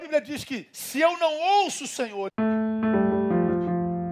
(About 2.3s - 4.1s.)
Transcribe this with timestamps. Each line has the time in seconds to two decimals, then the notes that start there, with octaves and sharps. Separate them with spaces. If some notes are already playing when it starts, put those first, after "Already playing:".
2.38 A3
2.83 A3
2.93 G3
3.11 G3
3.30 F3
3.48 F3
3.67 F3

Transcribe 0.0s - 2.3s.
Bíblia diz que se eu não ouço o Senhor,